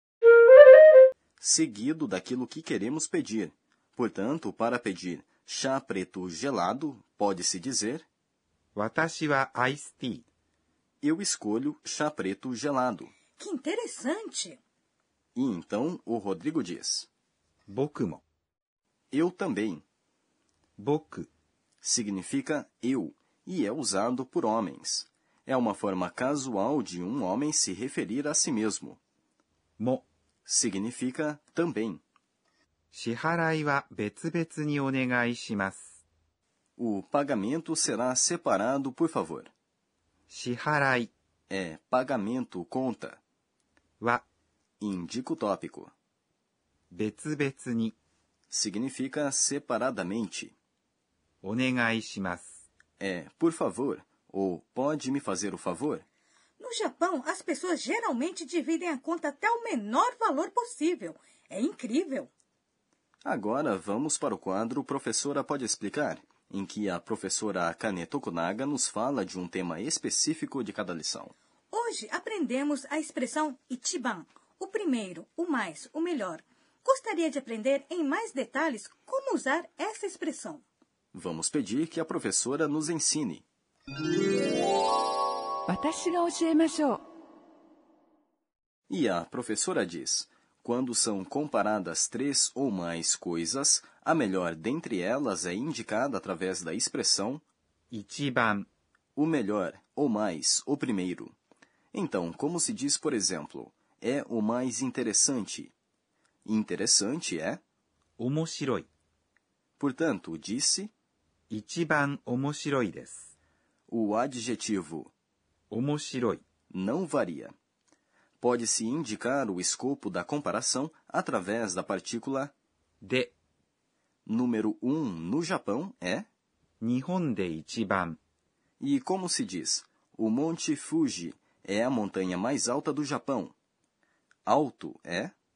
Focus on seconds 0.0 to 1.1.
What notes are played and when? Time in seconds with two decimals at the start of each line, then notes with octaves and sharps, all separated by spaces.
0.23 A#4
0.48 C5
0.57 D5
0.64 C5
0.73 D#5
0.93 C5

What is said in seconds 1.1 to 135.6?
seguido daquilo que queremos pedir. Portanto, para pedir chá preto gelado, pode-se dizer 私はアイスティー。eu escolho chá preto gelado. Que interessante! E então o Rodrigo diz: 僕も。eu também. 僕 significa eu e é usado por homens. É uma forma casual de um homem se referir a si mesmo. も。Significa também. 支払いは別々にお願いします。O pagamento será separado, por favor. 支払い É pagamento conta. は Indica o tópico. 別々に Significa separadamente. お願いします。É por favor ou pode me fazer o favor. No Japão, as pessoas geralmente dividem a conta até o menor valor possível. É incrível. Agora vamos para o quadro Professora Pode Explicar, em que a professora Akane Tokunaga nos fala de um tema específico de cada lição. Hoje aprendemos a expressão Ichiban, o primeiro, o mais, o melhor. Gostaria de aprender em mais detalhes como usar essa expressão. Vamos pedir que a professora nos ensine. E a professora diz: quando são comparadas três ou mais coisas, a melhor dentre elas é indicada através da expressão 一番 o melhor, ou mais, o primeiro. Então, como se diz, por exemplo, é o mais interessante? Interessante é, 面白い。portanto, disse 一番面白いです。o adjetivo 面白い não varia. pode-se indicar o escopo da comparação através da partícula de. Número 1 um no Japão é Nihon de Ichiban. E como se diz, o Monte Fuji é a montanha mais alta do Japão. Alto é